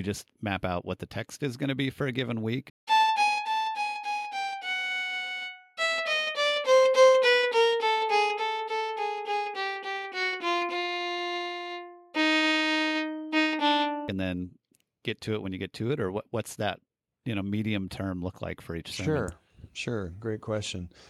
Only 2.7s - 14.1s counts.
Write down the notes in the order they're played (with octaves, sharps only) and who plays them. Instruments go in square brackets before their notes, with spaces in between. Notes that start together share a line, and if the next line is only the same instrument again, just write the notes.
[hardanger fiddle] A5
G#5
A5
G#5
G#5
G5
F#5
E5
D#5
D5
C5
C5
B4
A#4
A4
G#4
A4
A4
G#4
G#4
G4
G4
F#4
F4
F4
D#4
D#4
D4